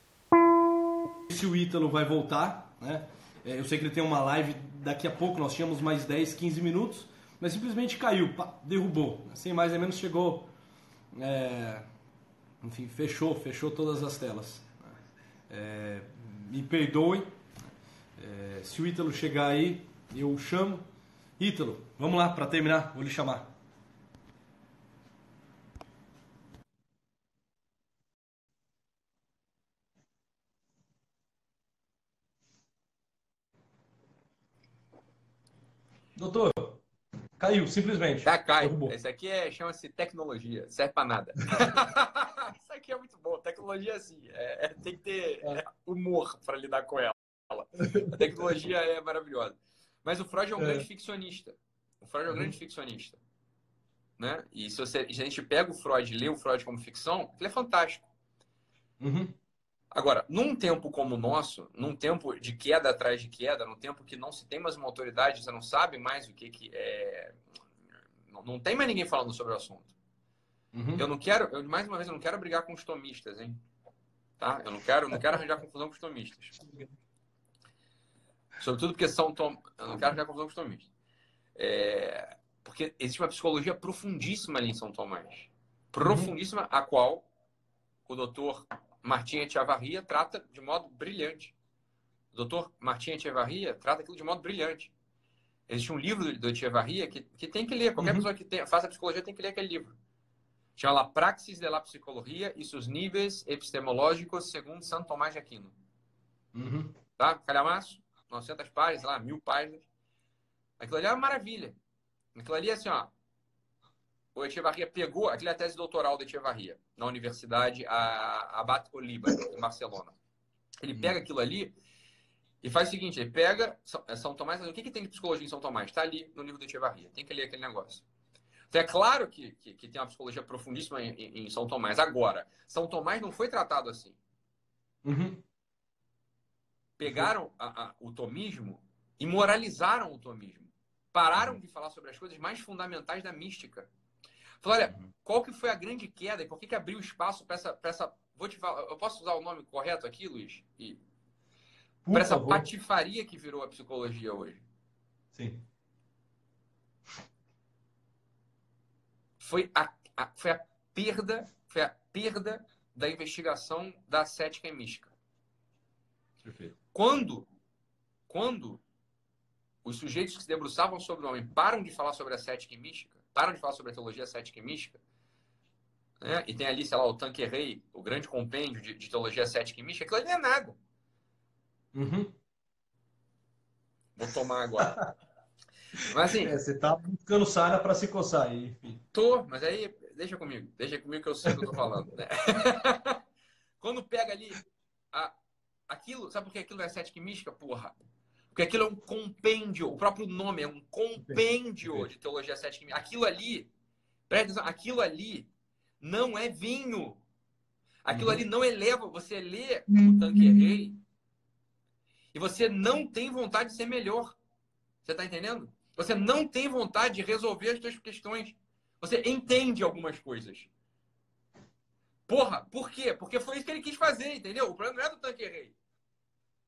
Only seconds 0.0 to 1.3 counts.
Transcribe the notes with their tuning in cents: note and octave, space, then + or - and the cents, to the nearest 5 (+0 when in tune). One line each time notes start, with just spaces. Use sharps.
E4 +40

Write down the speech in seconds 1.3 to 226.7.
se o Ítalo vai voltar, né? É, eu sei que ele tem uma live daqui a pouco, nós tínhamos mais 10, 15 minutos, mas simplesmente caiu, pá, derrubou. Sem mais nem menos chegou. É, enfim, fechou, fechou todas as telas. É, me perdoe. É, se o Ítalo chegar aí, eu o chamo. Ítalo, vamos lá para terminar, vou lhe chamar. Doutor, caiu, simplesmente. Tá, cai. Derrubou. Esse aqui é, chama-se tecnologia, serve para nada. Isso aqui é muito bom. Tecnologia, assim, é, é, tem que ter é, humor para lidar com ela. A tecnologia é maravilhosa. Mas o Freud é um é. grande ficcionista. O Freud é um uhum. grande ficcionista. Né? E se, você, se a gente pega o Freud e lê o Freud como ficção, ele é fantástico. Uhum. Agora, num tempo como o nosso, num tempo de queda atrás de queda, num tempo que não se tem mais uma autoridade, você não sabe mais o que, que é. Não, não tem mais ninguém falando sobre o assunto. Uhum. Eu não quero, eu, mais uma vez, eu não quero brigar com os tomistas, hein? Tá? Eu não quero, não quero arranjar confusão com os tomistas. Sobretudo porque são tom... Eu não quero arranjar confusão com os tomistas. É... Porque existe uma psicologia profundíssima ali em São Tomás. Profundíssima, uhum. a qual o doutor Martim Echevarria trata de modo brilhante. O doutor Martim Echevarria trata aquilo de modo brilhante. Existe um livro do Echevarria que, que tem que ler. Qualquer uhum. pessoa que tem, faça psicologia tem que ler aquele livro. Chama La Praxis de la Psicologia e seus níveis epistemológicos segundo Santo Tomás de Aquino. Uhum. Tá? Calhamaço, 900 páginas, lá, mil páginas. Aquilo ali é uma maravilha. Aquilo ali é assim, ó o Echevarria pegou, aquela é tese doutoral do Echevarria, na Universidade Abat Oliba, em Barcelona. Ele hum. pega aquilo ali e faz o seguinte: ele pega é São Tomás, o que, que tem de psicologia em São Tomás? Está ali no livro do Echevarria, tem que ler aquele negócio. Então é claro que, que, que tem uma psicologia profundíssima em, em, em, São Tomás. Agora, São Tomás não foi tratado assim. Uhum. Pegaram a, a, o tomismo e moralizaram o tomismo. Pararam uhum. de falar sobre as coisas mais fundamentais da mística. Olha, uhum. qual que foi a grande queda e por que, que abriu espaço para essa, essa. Vou te falar, eu posso usar o nome correto aqui, Luiz? E... Para essa favor. patifaria que virou a psicologia hoje. Sim. Foi a, a, foi a perda, foi a perda da investigação da cética e mística. Perfeito. Quando, quando os sujeitos que se debruçavam sobre o homem param de falar sobre a cética e mística, param de falar sobre a teologia cética e mística, né? e tem ali, sei lá, o Tanqueray, o grande compêndio de, de, teologia cética e mística, aquilo ali não é nada. Uhum. Vou tomar agora. mas assim. É, você tá buscando Sara para se coçar aí. Enfim. Tô, mas aí, deixa comigo, deixa comigo que eu sei o que eu tô falando. Né? Quando pega ali a, aquilo, sabe por que aquilo é cética e mística? Porra, porque aquilo é um compêndio, o próprio nome é um compêndio de teologia cética. Aquilo ali, presta atenção, aquilo ali não é vinho. Aquilo uhum. ali não eleva. Você lê o Tanqueray e você não tem vontade de ser melhor. Você está entendendo? Você não tem vontade de resolver as suas questões. Você entende algumas coisas. Porra, por quê? Porque foi isso que ele quis fazer, entendeu? O problema não é do Tanqueray.